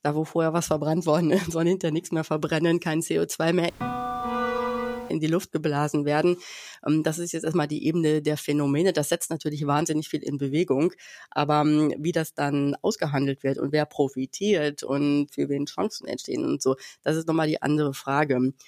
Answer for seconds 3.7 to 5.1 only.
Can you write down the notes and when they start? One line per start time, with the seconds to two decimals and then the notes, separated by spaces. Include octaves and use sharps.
3.80 B3 D6
4.21 A#3 B4